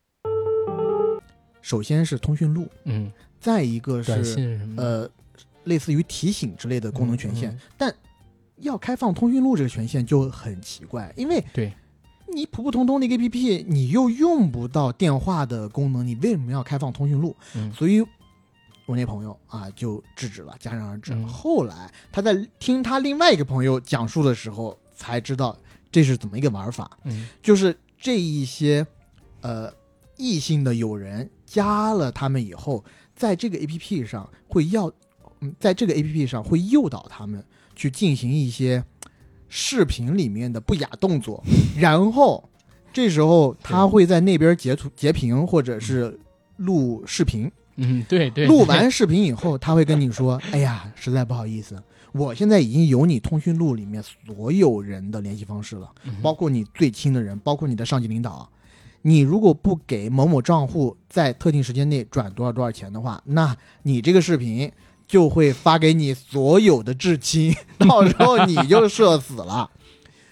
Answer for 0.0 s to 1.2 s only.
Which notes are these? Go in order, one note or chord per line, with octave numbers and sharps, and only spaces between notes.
G2 A4
A4
E3 G3 G4
A4
G#4
A4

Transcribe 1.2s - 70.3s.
首先是通讯录，嗯，再一个短是呃，类似于提醒之类的功能权限，嗯嗯但要开放通讯录这个权限就很奇怪，因为对。你普普通通的一个 APP，你又用不到电话的功能，你为什么要开放通讯录？嗯。所以，我那朋友啊就制止了，戛然而止。嗯。后来他在听他另外一个朋友讲述的时候，才知道这是怎么一个玩法，嗯。就是这一些呃异性的友人加了他们以后，在这个 A P P 上会要，嗯，在这个 A P P 上会诱导他们 去进行一些视频里面的不雅动作，然后这时候他会在那边截图截屏或者是录视频，嗯对对，录完视频以后，他会跟你说：“哎呀，实在不好意思，我现在已经有你通讯录里面所有人的联系方式了，嗯包括你最亲的人，包括你的上级领导。你如果不给某某账户在特定时间内转多少多少钱的话，那你这个视频就会发给你所有的至亲， 到时候你就社死了。”